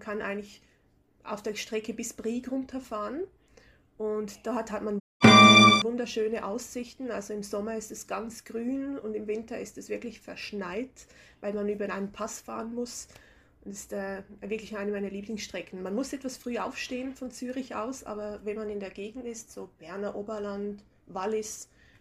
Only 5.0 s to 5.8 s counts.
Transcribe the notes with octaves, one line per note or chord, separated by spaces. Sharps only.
A2 G#3 D6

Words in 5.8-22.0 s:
wunderschöne Aussichten. Also im Sommer ist es ganz grün und im Winter ist es wirklich verschneit, weil man über einen Pass fahren muss. Das ist äh, wirklich eine meiner Lieblingsstrecken. Man muss etwas früh aufstehen von Zürich aus, aber wenn man in der Gegend ist, so Berner Oberland, Wallis,